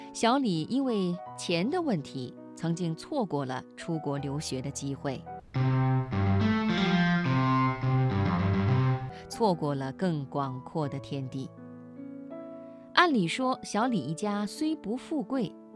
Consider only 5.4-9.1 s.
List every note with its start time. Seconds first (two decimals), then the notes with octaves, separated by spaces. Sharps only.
5.56 C3
6.12 G2
6.27 G2
6.41 A3
6.70 F3
6.77 G3
6.86 F3
7.26 C3
7.83 C3
8.11 G2
8.25 F2
8.39 G2
8.54 G2
8.68 C3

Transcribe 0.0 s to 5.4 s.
小李因为钱的问题，曾经错过了出国留学的机会，